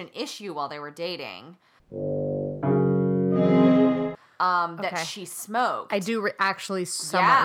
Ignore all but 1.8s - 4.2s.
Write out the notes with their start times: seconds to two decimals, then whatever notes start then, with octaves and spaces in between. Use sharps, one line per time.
1.92 G1
2.63 F#2 C#3
3.32 E3 C4 G#4 D#5